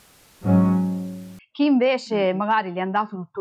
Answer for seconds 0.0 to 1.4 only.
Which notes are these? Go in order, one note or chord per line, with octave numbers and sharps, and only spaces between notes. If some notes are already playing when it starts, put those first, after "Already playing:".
G#2 F#3 C#4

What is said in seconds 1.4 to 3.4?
Chi invece mm. magari gli è andato tutto